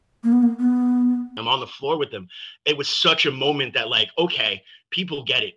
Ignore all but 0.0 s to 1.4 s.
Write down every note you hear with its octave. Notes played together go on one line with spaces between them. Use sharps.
A#3
B3
A#3
B3